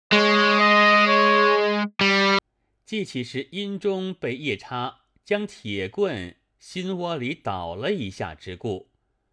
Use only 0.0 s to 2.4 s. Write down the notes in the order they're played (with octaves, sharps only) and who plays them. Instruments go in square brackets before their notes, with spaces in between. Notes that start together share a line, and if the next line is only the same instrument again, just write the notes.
[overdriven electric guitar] G#3 [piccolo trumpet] C#5
[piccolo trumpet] D#5
C#5
[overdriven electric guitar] G3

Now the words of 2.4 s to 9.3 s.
记起时阴中被夜叉将铁棍心窝里捣了一下之故，